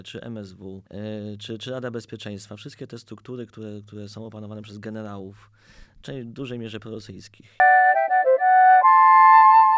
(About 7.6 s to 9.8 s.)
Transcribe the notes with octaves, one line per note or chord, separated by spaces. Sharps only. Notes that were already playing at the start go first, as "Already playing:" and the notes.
Already playing: D5 F#5
E5 G5
D5 F#5
C5 E5
D5 F#5
A5 C6